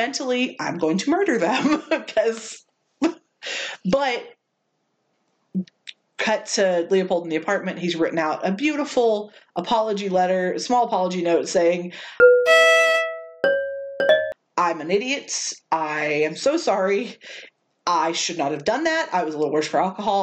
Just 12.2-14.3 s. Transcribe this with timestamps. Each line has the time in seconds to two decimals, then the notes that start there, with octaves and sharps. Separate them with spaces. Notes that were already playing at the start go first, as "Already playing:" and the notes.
Already playing: B4
12.47 E5
13.44 C#5
14.00 C#5
14.09 D#5